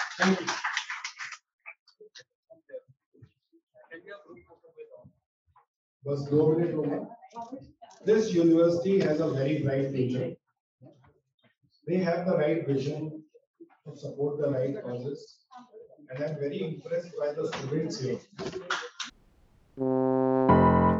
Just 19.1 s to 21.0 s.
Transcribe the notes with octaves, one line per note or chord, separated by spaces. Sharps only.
C3
F1 B5